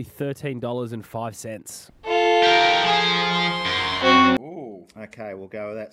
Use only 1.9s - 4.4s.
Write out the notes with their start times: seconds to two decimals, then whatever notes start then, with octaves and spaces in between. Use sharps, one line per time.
2.05 F4 A4
2.43 G4 A#4
2.83 F3 G#4 C5
3.32 C6
3.65 F#2
4.02 C4 F#4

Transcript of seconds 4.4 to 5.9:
Ooh. Okay, we'll go with that.